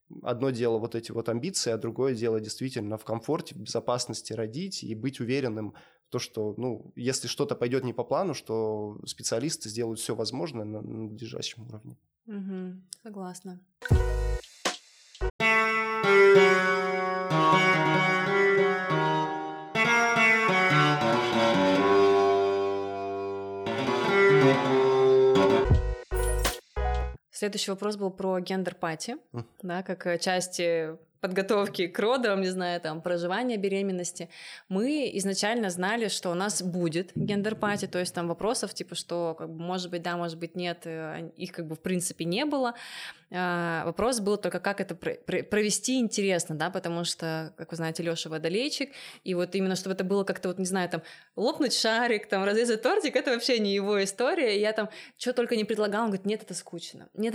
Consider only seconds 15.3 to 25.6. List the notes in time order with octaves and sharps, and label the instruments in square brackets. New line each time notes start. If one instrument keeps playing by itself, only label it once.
[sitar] A3
G3
F#3
D#3
F#3
D#3
D#3
F#3
G3
F#3
D#3
A3
A#3
A3
F#3
D3
A2
A#2
A2
F#2
G2
A2
C3
A#2
A3
G3
D3
C3
A#2
C3
F#2
A2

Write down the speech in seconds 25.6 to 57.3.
Следующий вопрос был про гендер-пати, mm. да, как э, части подготовки к родам, не знаю, там, проживания беременности, мы изначально знали, что у нас будет гендер-пати, то есть там вопросов, типа, что, как бы, может быть, да, может быть, нет, э, их, как бы, в принципе, не было. А, вопрос был только, как это провести интересно, да, потому что, как вы знаете, Лёша водолейчик, и вот именно, чтобы это было как-то, вот, не знаю, там, лопнуть шарик, там, разрезать тортик, это вообще не его история, и я там что только не предлагала, он говорит, нет, это скучно, нет,